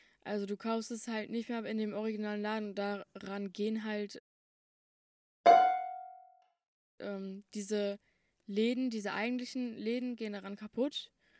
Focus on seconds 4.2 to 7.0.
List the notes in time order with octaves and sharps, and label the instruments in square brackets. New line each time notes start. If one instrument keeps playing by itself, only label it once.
[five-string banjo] F5 F#5